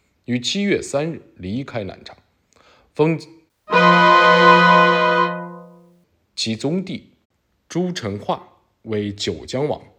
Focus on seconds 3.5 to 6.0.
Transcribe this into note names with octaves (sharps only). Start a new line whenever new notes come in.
F3 B4 D#5 C6